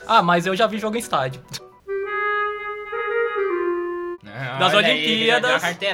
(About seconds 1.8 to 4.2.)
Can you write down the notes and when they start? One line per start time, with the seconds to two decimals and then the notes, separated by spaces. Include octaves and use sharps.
1.88 G4
2.05 G#4
2.58 G#4
2.85 G#4
2.93 A#4
2.97 G#4
3.10 A#4
3.24 G#4
3.37 G4
3.50 F4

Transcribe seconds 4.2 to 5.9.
Das Olha aí, Olimpíadas